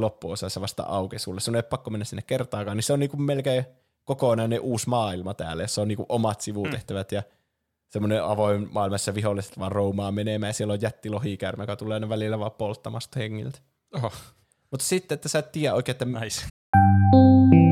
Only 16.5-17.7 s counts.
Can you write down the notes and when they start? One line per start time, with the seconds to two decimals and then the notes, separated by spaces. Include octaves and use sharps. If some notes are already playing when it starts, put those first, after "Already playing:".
16.73 G2 G5
17.13 C4
17.52 E3